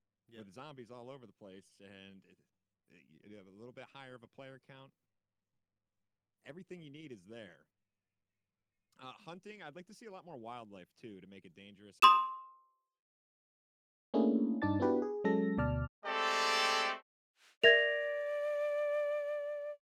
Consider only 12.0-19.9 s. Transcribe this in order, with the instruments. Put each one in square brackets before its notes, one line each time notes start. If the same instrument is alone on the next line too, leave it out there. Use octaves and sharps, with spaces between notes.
[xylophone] C6 D#6 E7
[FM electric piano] A3 A#3 C#4 D4 E4 G#4
G2 D4 D#4 D5 A5 A6
B3 D4 E4 F#4 G4 B4
G#4
F#3 G#3 C#4 A4 A#6
D2 B2 D5 A5 F6
[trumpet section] G#3 A3 C4 G4 A4 D5
[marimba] A#4 E5 [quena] D5 [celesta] G#6 A#6 F7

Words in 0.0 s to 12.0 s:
Yep. with zombies all over the place and it, it- you have a little bit higher of a player count. Everything you need is there. Uh, hunting, I'd like to see a lot more wildlife too to make it dangerous